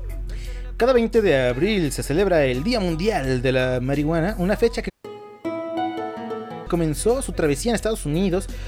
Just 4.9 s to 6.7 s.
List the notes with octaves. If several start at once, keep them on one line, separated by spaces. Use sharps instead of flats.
G#4
E4
F#5
A4
A#3
A4
E3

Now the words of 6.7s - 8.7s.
comenzó su travesía en Estados Unidos